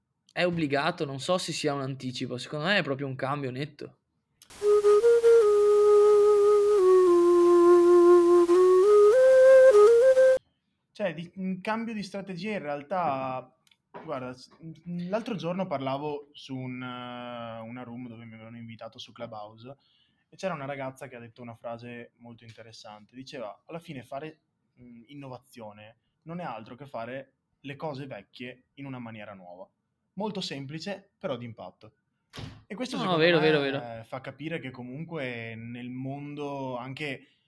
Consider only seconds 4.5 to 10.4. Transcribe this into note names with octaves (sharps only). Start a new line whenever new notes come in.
G#4
G#4
A#4
A#4
G#4
F#4
F4
F4
F#4
G#4
C5
G#4
A#4
C5
C5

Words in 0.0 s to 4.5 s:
è obbligato, non so se sia un anticipo, secondo me è proprio un cambio netto.